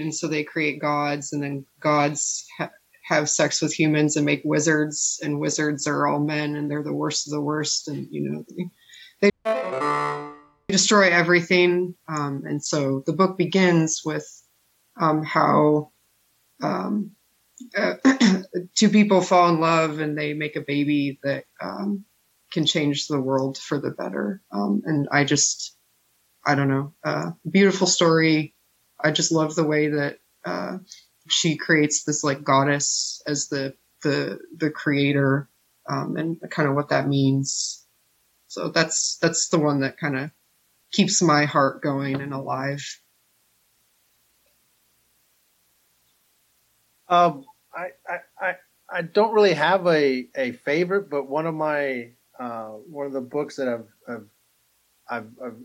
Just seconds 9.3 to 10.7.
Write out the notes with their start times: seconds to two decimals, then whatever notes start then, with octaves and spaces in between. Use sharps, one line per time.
9.46 A3
9.54 C4
9.63 F#3
9.72 C3
9.81 D3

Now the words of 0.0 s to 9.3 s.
and so they create gods, and then gods ha- have sex with humans and make wizards, and wizards are all men, and they're the worst of the worst, and you know. They, they